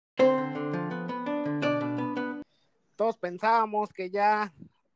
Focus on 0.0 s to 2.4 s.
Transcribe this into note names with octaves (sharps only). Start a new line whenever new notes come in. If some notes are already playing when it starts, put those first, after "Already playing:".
D3 C4 C5
D3
D3
F3
B3
B3
D4
D3
B2 D4 D5
B2
B3
B3